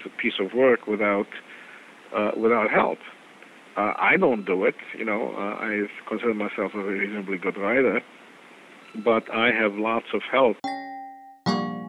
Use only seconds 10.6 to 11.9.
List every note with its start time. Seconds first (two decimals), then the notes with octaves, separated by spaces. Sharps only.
10.64 C#4 G5 A#6
11.46 F3 G3 A#3 F#5 G#5 C#6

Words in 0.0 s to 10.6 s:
piece of work without uh, without help. Uh, I don't do it. You know, uh, I consider myself a reasonably good writer, but I have lots of help.